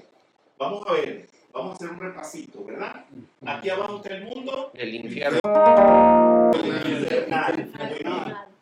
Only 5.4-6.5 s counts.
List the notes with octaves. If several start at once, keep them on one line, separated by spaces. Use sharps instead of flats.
G#3
D#4
A#3
G3
F3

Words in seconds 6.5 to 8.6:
infernal. Muy bien.